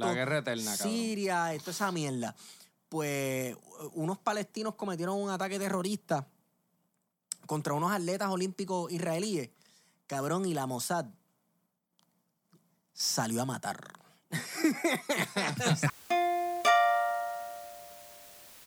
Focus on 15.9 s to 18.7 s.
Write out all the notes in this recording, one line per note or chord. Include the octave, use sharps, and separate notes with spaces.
F4
D5 F5 A#5